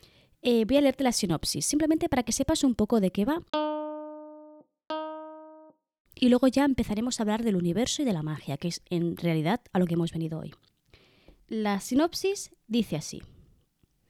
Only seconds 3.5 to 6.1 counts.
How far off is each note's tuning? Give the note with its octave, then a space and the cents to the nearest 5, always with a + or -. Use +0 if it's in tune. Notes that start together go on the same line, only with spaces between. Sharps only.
D#4 -45
D#4 +5